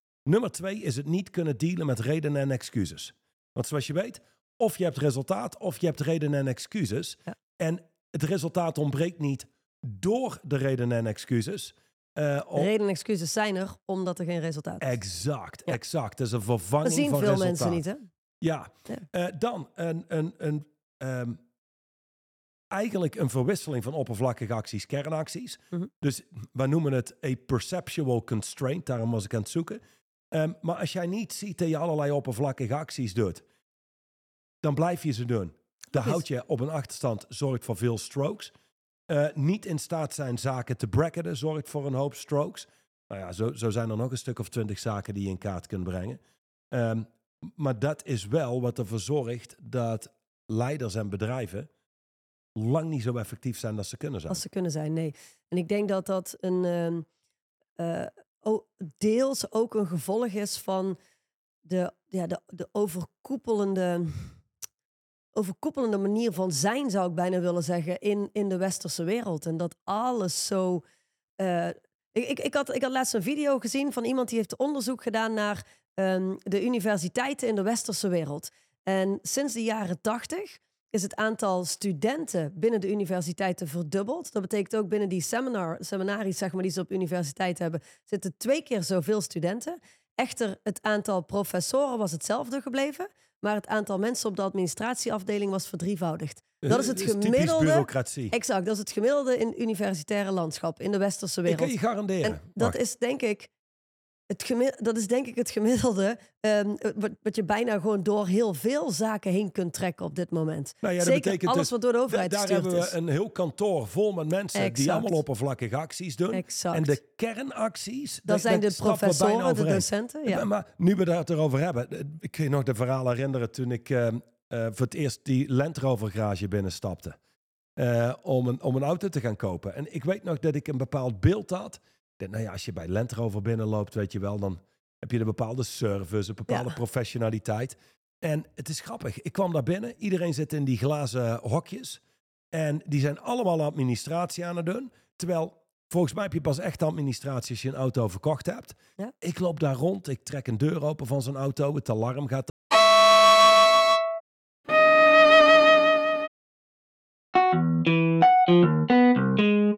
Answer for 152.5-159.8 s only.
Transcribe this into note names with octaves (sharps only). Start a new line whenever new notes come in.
E5 C#6
D4 D#5
F#4
E2
E3
F#5
F3
D#2
B3
C2
G#3